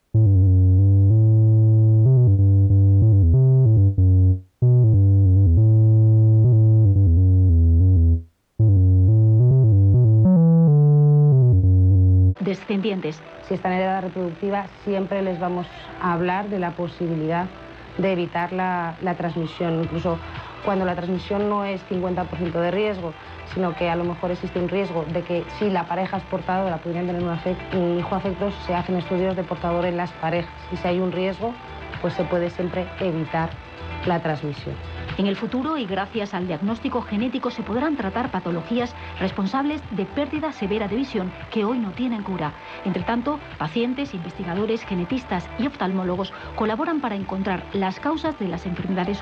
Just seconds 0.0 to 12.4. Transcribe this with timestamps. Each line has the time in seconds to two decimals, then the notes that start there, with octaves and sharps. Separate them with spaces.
0.14 A2
0.26 G2
0.35 F#2
0.42 G2
0.47 F#2
0.78 G2
1.10 A2
2.06 C3
2.17 B2
2.27 G2
2.38 G2
2.70 G2
3.02 A2
3.12 G2
3.23 E2
3.34 C3
3.66 A2
3.77 G2
3.98 F#2
4.62 B2
4.84 A2
4.93 G2
5.26 F#2
5.36 G2
5.47 E2
5.57 A2
6.44 B2
6.53 A2
6.85 G2
6.95 G2
7.07 E2
7.17 F#2
7.49 E2
7.80 F#2
7.97 E2
8.59 A2
8.69 G2
8.77 F#2
9.08 A2
9.40 B2
9.51 C3
9.64 A2
9.72 G2
9.94 B2
10.04 A2
10.25 F#3
10.36 E3
10.68 D3
11.32 C3
11.42 B2
11.53 F#2
11.63 F#2
11.91 G2
11.95 F#2